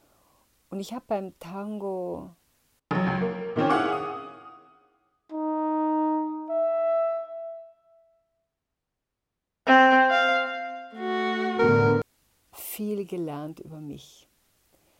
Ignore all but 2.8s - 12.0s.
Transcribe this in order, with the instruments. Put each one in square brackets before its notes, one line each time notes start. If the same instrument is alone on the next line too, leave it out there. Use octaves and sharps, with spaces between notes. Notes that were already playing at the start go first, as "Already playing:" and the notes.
[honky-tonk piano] A1 F#3
C#2 F#3
A#3
A#2 D#3 C4 C#4
E4 G#4 F5 F#5 D6
D#6
[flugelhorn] D#4
E5
[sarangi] C4
F5
[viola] A3 F#4
[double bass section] A2 D3 B3 [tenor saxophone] A#4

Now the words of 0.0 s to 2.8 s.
Und ich habe beim Tango